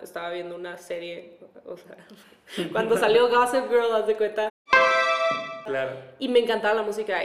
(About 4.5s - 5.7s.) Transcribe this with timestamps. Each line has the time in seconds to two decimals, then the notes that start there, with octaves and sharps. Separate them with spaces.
4.73 C5 E5 D6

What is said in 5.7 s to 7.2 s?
Claro. Y me encantaba la música.